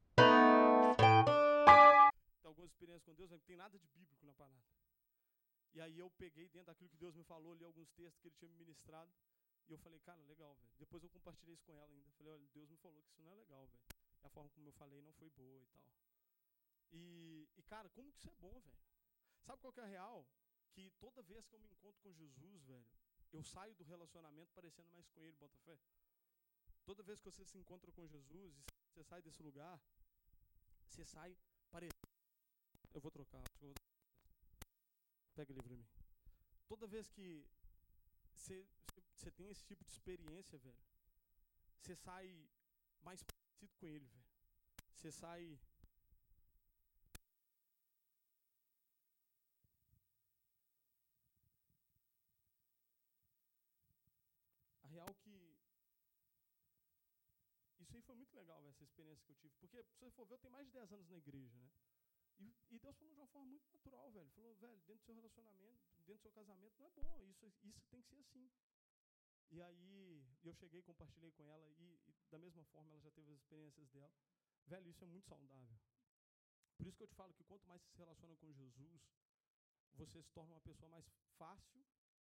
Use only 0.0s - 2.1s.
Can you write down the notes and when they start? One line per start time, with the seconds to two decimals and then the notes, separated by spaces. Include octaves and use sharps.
0.18 A3 B3 D#4
0.99 A2 G5
1.27 D4
1.67 G#5 D6 B6